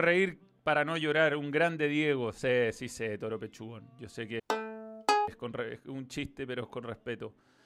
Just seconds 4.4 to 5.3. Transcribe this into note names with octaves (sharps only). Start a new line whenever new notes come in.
A3
G#4